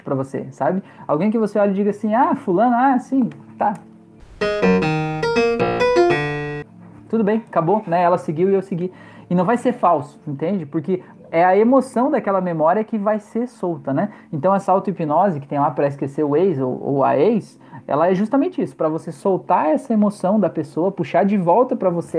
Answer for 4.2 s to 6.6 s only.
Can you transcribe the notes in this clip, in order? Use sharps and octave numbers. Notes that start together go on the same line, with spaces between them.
G#3
F#2
D#3
A#4
A#3
A#1
B4
F4
D3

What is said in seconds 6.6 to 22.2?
Tudo bem, acabou, né? Ela seguiu e eu segui". E não vai ser falso, entende? Porque é a emoção daquela memória que vai ser solta, né? Então essa auto-hipnose que tem lá para esquecer o ex ou, ou, a ex, ela é justamente isso, para você soltar essa emoção da pessoa, puxar de volta para você